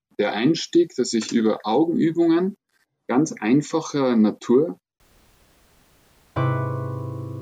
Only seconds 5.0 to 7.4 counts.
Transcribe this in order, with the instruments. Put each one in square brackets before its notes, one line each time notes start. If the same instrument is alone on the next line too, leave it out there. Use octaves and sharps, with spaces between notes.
[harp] G#2 C3 E4 B4 C#6 D6